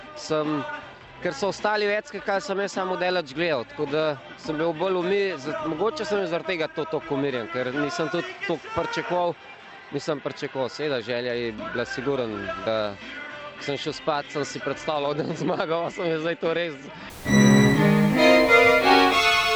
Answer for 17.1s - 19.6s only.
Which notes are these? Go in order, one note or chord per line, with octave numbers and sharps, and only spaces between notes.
C#2 B2 B6
D#3 G#3 D4
C4 E4 F4 A#4 D#5 C7
A#4 B4 D5 D#5 F5
C#4 F#4 G4 A#4 G#5
A4 F5 C#6 D#6 E6 F#6